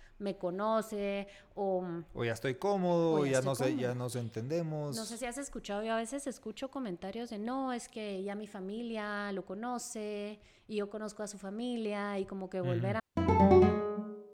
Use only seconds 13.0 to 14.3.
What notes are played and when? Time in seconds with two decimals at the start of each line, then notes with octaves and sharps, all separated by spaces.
13.17 E4
13.28 A4
13.40 G3
13.51 F#4
13.62 G#3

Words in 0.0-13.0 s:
me conoce o, o ya estoy cómodo, ya, no sé, ya nos entendemos. No sé si has escuchado, yo a veces escucho comentarios de no, es que ya mi familia lo conoce y yo conozco a su familia y como que volver a